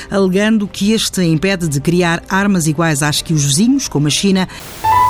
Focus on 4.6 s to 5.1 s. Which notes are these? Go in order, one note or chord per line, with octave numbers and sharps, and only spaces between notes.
A5
B5